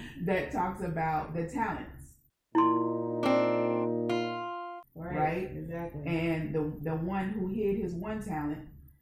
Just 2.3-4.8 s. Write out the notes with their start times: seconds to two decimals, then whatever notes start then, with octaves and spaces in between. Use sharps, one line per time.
2.55 A#2 D#4 E4 C6
3.23 C4 D4
4.09 F4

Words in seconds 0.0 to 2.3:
that talks about the talents.